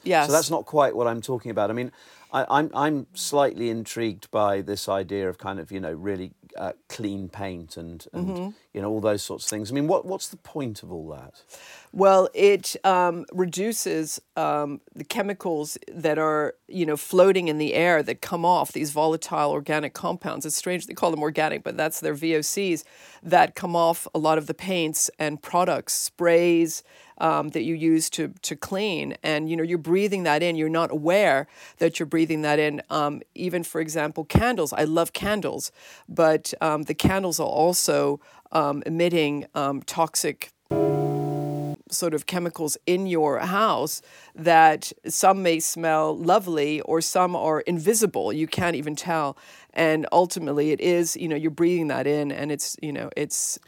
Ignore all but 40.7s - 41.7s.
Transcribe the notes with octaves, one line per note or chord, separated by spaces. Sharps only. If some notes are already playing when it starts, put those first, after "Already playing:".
D3 A#3 E4 F4 G#4 D5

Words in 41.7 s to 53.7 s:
sort of chemicals in your house that some may smell lovely or some are invisible you can't even tell and ultimately it is you know you're breathing that in and it's you know it's